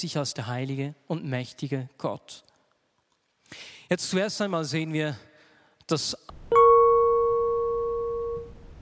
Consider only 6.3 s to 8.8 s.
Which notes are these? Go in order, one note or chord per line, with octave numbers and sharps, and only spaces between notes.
A#4 C#6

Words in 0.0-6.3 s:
sich als der heilige und mächtige Gott. Jetzt zuerst einmal sehen wir, dass